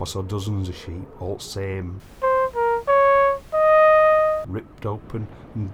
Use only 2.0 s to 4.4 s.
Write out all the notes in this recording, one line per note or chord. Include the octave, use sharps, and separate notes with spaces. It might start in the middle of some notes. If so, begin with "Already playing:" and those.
C5
A#4
C#5
D#5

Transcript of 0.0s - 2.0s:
saw dozens of sheep, all same,